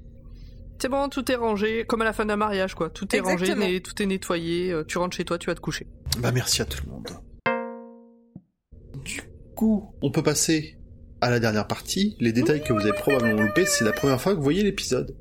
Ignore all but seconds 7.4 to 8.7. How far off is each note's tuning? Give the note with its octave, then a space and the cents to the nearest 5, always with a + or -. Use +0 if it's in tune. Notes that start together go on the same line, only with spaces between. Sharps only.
A#3 +0 C5 +0